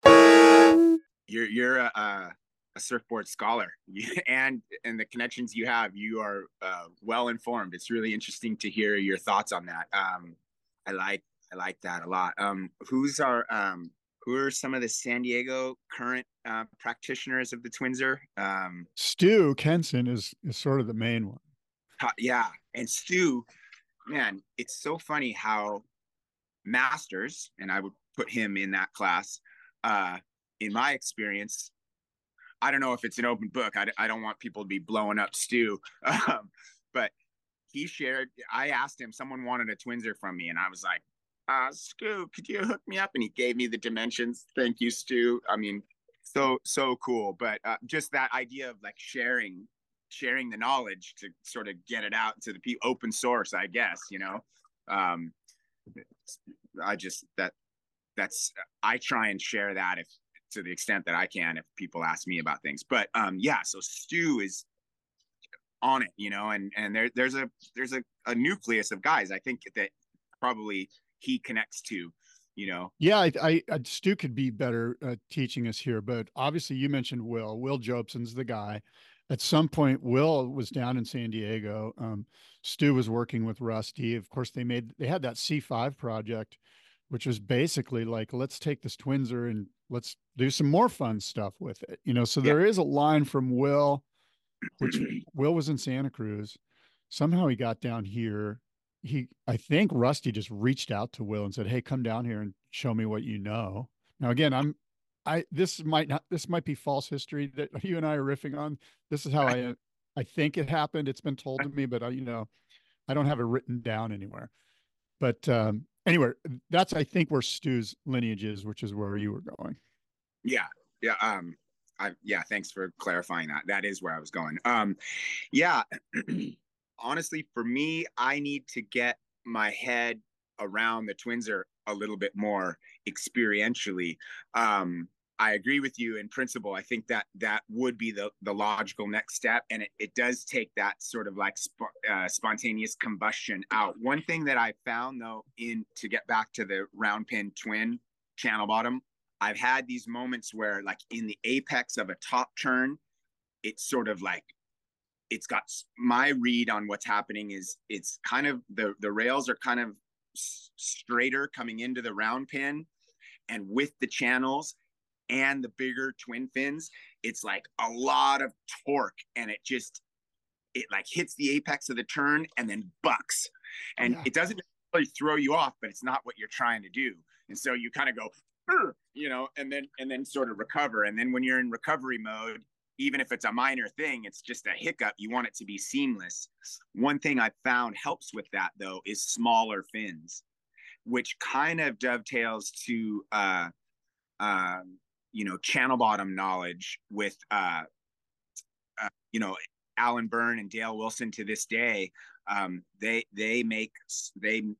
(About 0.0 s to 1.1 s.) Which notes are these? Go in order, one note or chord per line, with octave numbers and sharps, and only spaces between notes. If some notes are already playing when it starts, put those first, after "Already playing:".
G#3 A3 E4 G#4 A#4 C#5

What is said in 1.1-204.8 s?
you're you're a, a surfboard scholar, and and the connections you have, you are uh, well informed. It's really interesting to hear your thoughts on that. Um, I like I like that a lot. Um, who's our um, who are some of the San Diego current uh, practitioners of the Twinzer? Um, Stu Kenson is is sort of the main one. Uh, yeah, and Stu, man, it's so funny how masters, and I would put him in that class. Uh, in my experience, I don't know if it's an open book. I, I don't want people to be blowing up Stu, um, but he shared. I asked him. Someone wanted a Twinzer from me, and I was like, uh, Stu, could you hook me up? And he gave me the dimensions. Thank you, Stu. I mean, so so cool. But uh, just that idea of like sharing, sharing the knowledge to sort of get it out to the people, open source, I guess. You know, um, I just that that's I try and share that if to the extent that I can if people ask me about things. But um, yeah, so Stu is on it, you know, and and there there's a there's a, a nucleus of guys I think that probably he connects to you know? Yeah i, I, I stu could be better uh, teaching us here but obviously you mentioned will. Will jobson's the guy. At some point will was down in san diego. Um, stu was working with rusty. Of course they made they had that c5 project which was basically like let's take this twinzer and let's do some more fun stuff with it you know? So yeah. there is a line from will which will was in santa cruz. Somehow he got down here he I think Rusty just reached out to Will and said, "Hey, come down here and show me what you know." Now again, I'm I this might not this might be false history that you and I are riffing on. This is how I I think it happened. It's been told to me, but I, you know, I don't have it written down anywhere. But um anyway, that's I think where Stu's lineage is, which is where you were going. Yeah. Yeah. Um I yeah, thanks for clarifying that. That is where I was going. Um yeah. honestly, for me, I need to get my head around the Twinzer a little bit more experientially. Um, I agree with you in principle. I think that that would be the the logical next step, and it, it does take that sort of like sp- uh, spontaneous combustion out. One thing that I found though, in to get back to the round pin twin channel bottom, I've had these moments where, like in the apex of a top turn, it's sort of like it's got my read on what's happening is it's kind of the the rails are kind of straighter coming into the round pin and with the channels and the bigger twin fins it's like a lot of torque and it just it like hits the apex of the turn and then bucks. Oh, and yeah. it doesn't really throw you off, but it's not what you're trying to do. And so you kind of go, you know, and then and then sort of recover. And then when you're in recovery mode, even if it's a minor thing, it's just a hiccup. You want it to be seamless. One thing I found helps with that though is smaller fins, which kind of dovetails to uh, um, you know channel bottom knowledge with uh, uh, you know Alan Byrne and Dale Wilson to this day. Um, they they make they